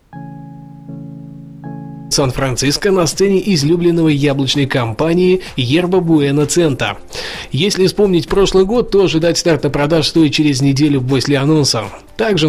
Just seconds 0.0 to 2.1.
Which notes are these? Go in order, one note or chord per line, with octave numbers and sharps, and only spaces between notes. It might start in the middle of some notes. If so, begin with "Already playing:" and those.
C#3 E3 A3 C#4 G#5
C#3 E3 A3 C#4
C#3 E3 A3 C#4 G#5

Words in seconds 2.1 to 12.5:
в Сан-Франциско на сцене излюбленного яблочной компании Yerba Buena Centa. Если вспомнить прошлый год, то ожидать старта продаж стоит через неделю после анонса. Также